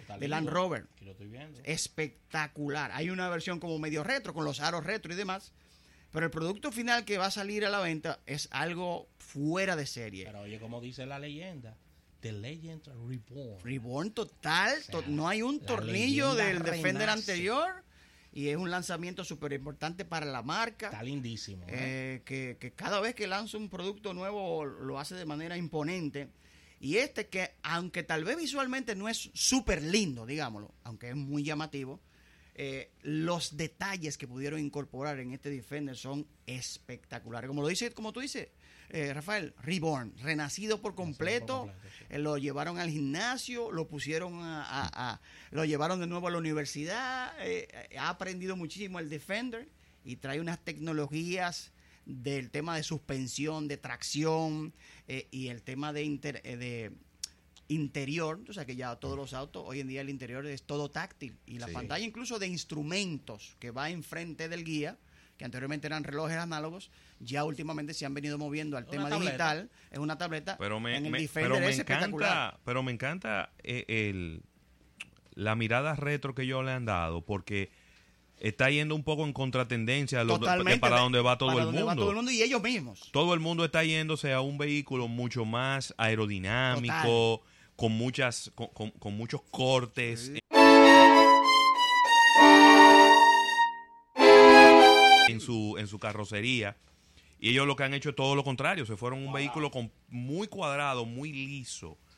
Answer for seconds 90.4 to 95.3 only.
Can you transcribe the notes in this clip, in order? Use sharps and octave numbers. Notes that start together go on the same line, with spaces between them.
C#4 E4 A4 A5
A#5
B5
C6
B5
A#5
A3 D4 G4
C4 E4 G#4 A5
G#5
G5